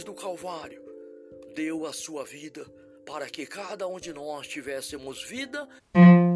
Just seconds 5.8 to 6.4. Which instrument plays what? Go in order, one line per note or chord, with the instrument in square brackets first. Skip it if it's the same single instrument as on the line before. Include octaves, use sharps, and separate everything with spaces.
[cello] F3